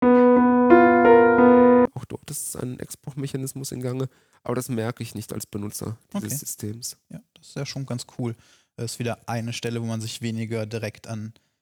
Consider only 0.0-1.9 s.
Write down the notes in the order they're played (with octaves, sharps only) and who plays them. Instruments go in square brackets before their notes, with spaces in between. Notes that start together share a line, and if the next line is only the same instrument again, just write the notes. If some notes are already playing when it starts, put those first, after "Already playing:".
[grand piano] B3
B3
F4
A#4
B3